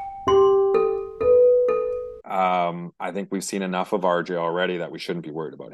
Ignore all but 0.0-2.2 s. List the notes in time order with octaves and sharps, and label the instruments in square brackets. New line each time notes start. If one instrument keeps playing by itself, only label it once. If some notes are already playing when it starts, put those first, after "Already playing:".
Already playing: [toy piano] G5
[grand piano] G4 [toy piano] C6
[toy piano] A4
[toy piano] A4 [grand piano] B4
[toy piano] A4